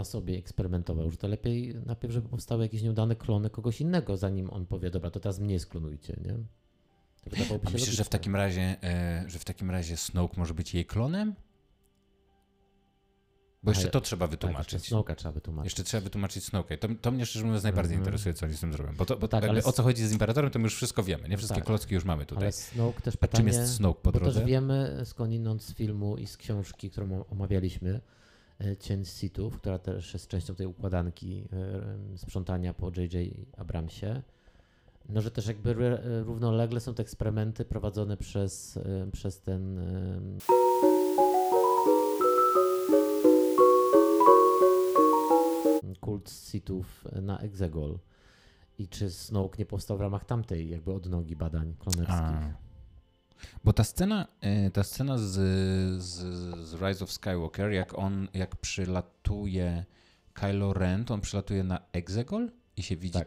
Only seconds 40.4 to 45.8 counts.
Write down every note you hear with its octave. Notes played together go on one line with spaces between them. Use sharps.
F#4 B4 A#5
D#4 F#4 C#5
F#4 C#5 G#5
F#5
F#4 A#4 C#5 A#5
B5
A#5
D#4 G#4 B4
F#4 B4 E6
E6
F#4 C#5 D#6
D#4 G#4 C#5
D#4 F#4 B4
F#4 B4 C#6
E4 G#4 C#5
B5
F#4 A#4 C#5 C#6
F#4 C#5
D#4 A#4 C#5 C#6
A#5
E4 B4 G#5
D#4 A#4 C#5